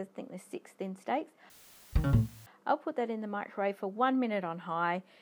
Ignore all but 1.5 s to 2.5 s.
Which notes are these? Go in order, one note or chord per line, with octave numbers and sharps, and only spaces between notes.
D#3
C#3
A2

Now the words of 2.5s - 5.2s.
I'll put that in the microwave for one minute on high,